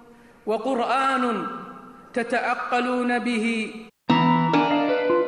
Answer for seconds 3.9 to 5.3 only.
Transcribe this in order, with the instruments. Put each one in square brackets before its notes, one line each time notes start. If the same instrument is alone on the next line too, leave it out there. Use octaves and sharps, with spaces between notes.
[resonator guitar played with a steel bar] E3 [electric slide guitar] B3 [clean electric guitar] A#5
[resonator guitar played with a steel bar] D4 [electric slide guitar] A#4 F#5 G#5
[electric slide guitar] D#5 F5 A5
[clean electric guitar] B4
[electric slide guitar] F4